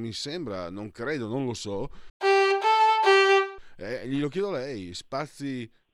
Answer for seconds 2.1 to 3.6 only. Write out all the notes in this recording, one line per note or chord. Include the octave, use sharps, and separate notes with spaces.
G4
A4
G4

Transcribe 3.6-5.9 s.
eh, glielo chiedo a lei, spazi